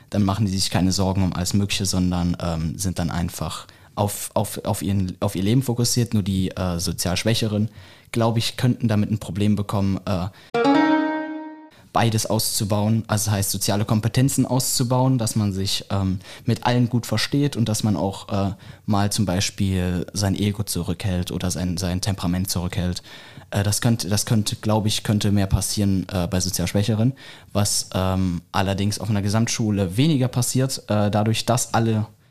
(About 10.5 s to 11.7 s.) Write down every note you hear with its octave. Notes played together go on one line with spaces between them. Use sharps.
A#3
C#4
D#4